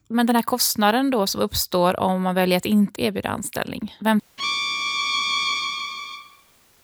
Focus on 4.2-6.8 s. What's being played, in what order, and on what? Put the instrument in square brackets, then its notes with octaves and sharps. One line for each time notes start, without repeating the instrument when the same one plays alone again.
[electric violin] C#6 D6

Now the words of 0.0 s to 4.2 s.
Men den här kostnaden då som uppstår om man väljer att inte erbjuda anställning, vem